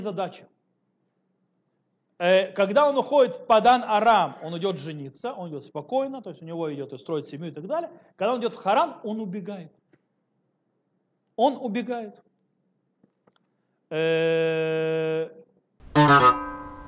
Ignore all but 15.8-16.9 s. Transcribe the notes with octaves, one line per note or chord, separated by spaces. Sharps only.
D3
C#3
B2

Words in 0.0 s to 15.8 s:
задачи. Э, когда он уходит в Падан Арам, он идет жениться, он идет спокойно, то есть у него идет и строить семью и так далее. Когда он идет в Харан, он убегает. Он убегает. Э,